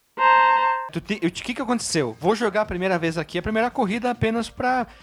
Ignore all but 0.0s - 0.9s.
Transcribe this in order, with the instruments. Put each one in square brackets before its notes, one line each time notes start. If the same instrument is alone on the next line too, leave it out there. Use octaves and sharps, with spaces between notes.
[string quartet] C5 A5 A#5